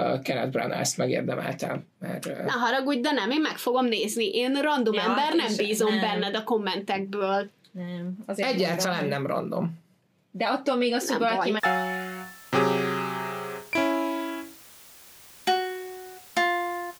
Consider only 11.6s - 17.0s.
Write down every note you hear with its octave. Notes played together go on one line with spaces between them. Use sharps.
F#3 F5 F#5 G#5 E6 A6
C3 F#3 G4 G#4
C#4 E4 D7
F#4
F4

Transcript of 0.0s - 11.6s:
Kenneth Branagh ezt megérdemelte. Mert, Ne haragudj, de nem, én meg fogom nézni. Én random Ja, ember, nem bízom nem. benned a kommentekből. nem, azért Egyáltalán nem random. De attól még az, hogy Nem valaki baj.